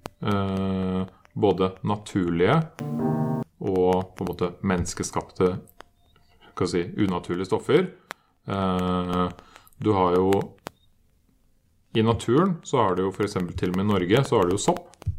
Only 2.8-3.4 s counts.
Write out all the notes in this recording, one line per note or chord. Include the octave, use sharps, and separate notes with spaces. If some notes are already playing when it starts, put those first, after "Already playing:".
Already playing: A#2 D3
C3 D#3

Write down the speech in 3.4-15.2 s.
og på en måte menneskeskapte skal si, unaturlige stoffer. Uh, du har jo I naturen så har du jo f.eks. til og med i Norge så har du jo sopp.